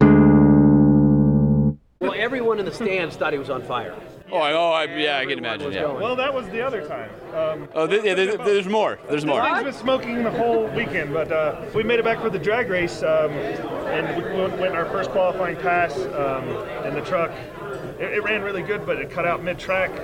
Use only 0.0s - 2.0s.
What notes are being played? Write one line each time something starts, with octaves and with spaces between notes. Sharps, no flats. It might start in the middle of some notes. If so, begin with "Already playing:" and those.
D2 G#3 D4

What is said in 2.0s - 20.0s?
Well, everyone in the stands thought he was on fire. Oh, I, oh, I, yeah, I can imagine. Yeah. Well, that was the other time. Um, Oh, th- yeah, there- there's more. There's more. Things been smoking the whole weekend, but uh, we made it back for the drag race, um, and we went, went our first qualifying pass um, in the truck. It, it ran really good, but it cut out mid-track.